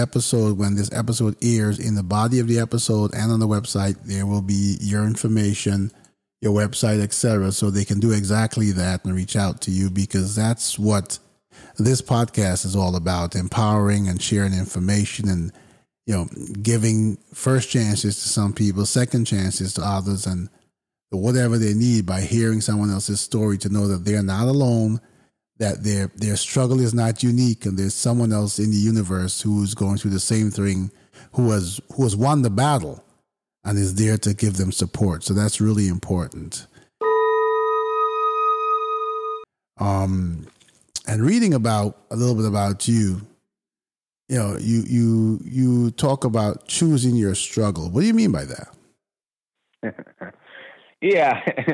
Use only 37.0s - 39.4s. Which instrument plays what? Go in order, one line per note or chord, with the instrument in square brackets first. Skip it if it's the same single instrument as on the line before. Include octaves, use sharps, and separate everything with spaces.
[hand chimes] A4 B5 A#6 [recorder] D#6